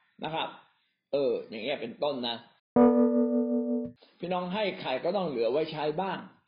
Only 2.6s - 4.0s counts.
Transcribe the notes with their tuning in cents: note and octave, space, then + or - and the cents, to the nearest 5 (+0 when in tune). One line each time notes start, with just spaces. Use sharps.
B3 -20 A4 +20 D5 +0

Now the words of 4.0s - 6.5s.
พี่น้องให้ใครก็ต้องเหลือไว้ใช้บ้าง